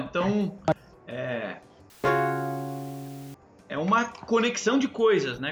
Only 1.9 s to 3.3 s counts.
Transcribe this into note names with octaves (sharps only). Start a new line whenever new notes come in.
C#3 F4 F#4 C#5